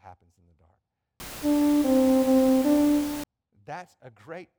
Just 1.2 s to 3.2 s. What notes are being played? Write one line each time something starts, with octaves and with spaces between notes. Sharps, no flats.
D4
C4
C4
D4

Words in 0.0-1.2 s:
happens in the dark.